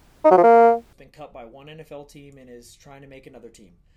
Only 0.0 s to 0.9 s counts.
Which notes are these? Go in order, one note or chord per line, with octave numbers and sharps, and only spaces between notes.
D#4
F#3
F3
A#3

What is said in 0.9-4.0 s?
been cut by one NFL team and is trying to make another team.